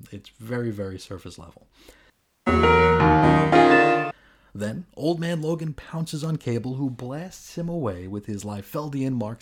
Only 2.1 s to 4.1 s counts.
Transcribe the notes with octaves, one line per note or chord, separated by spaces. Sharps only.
E2 F#3 A#3
A#4
D#2
F#2 A#2 D#3
D#3 C#4 F4 G#4
D3 A6 E7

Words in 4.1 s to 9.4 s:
Then, Old Man Logan pounces on Cable, who blasts him away with his Liefeldian Mark